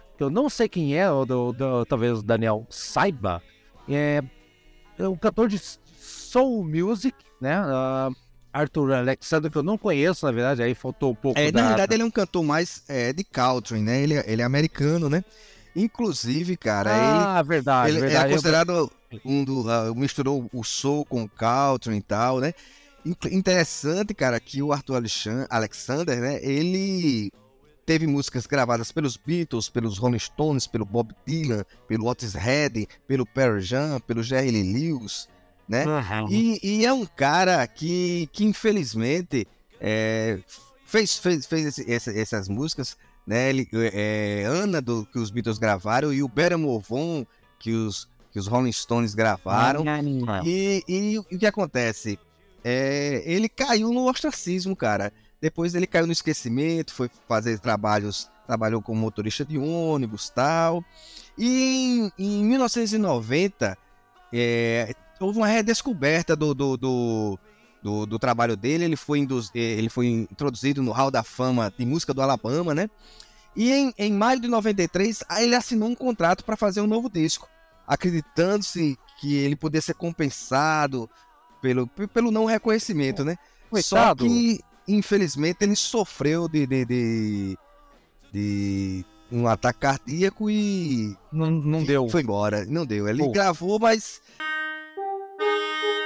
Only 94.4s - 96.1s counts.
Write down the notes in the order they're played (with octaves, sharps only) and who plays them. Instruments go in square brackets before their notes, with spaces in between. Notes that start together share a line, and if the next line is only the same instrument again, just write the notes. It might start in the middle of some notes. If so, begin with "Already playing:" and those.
Already playing: [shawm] D#4
[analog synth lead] G4
[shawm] D#4 [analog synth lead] G#4
[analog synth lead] G#4